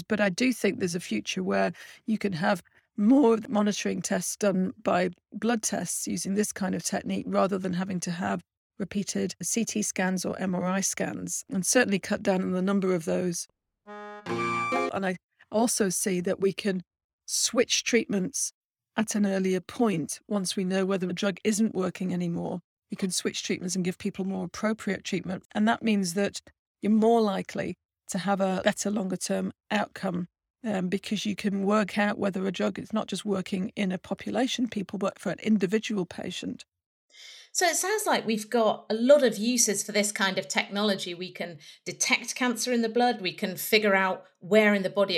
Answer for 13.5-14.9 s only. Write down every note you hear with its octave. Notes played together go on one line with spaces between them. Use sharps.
G#3
F2 A#2
D6
C4 F4 G#4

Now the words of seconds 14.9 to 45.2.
And I also see that we can switch treatments at an earlier point once we know whether a drug isn't working anymore. You can switch treatments and give people more appropriate treatment. And that means that you're more likely to have a better longer term outcome um, because you can work out whether a drug is not just working in a population people, but for an individual patient. So it sounds like we've got a lot of uses for this kind of technology. We can detect cancer in the blood, we can figure out where in the body